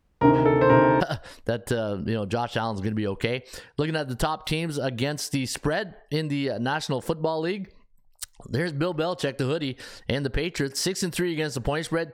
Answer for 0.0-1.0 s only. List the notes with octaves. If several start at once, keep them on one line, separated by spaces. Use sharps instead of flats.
D2 C3 D#3 A#4
A4
C5
D2 C3 D#3 A#4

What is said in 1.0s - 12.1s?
that uh, you know Josh Allen's going to be okay. Looking at the top teams against the spread in the uh, National Football League. There's Bill Belichick, the hoodie, and the Patriots six and three against the point spread.